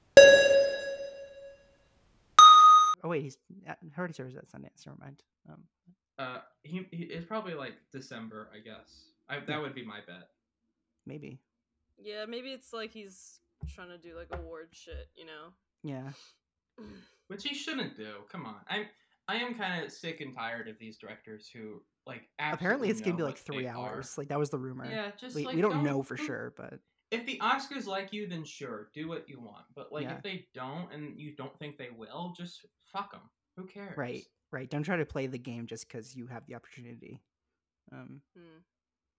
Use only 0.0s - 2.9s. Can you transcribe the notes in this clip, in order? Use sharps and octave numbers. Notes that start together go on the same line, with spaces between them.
C#5
D#6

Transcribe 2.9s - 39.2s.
Oh wait, he's Hereditary was at Sundance. Never mind. Um, Uh, he, he it's probably like December, I guess. I, Yeah. that would be my bet. maybe. Yeah, maybe it's like he's trying to do like award shit, you know. Yeah. Which he shouldn't do. Come on, I'm I am kind of sick and tired of these directors who like. Apparently, it's gonna be like three they are. hours. Like that was the rumor. Yeah, just we, like, we don't, know for sure, but If the Oscars like you, then sure, do what you want. But like, Yeah. if they don't, and you don't think they will, just fuck them. Who cares? right, right. Don't try to play the game just because you have the opportunity. Um, Hmm.